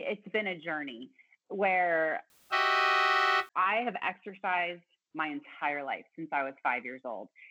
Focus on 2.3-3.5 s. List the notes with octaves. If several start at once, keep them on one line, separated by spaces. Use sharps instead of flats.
F#4 G4 D#5 E5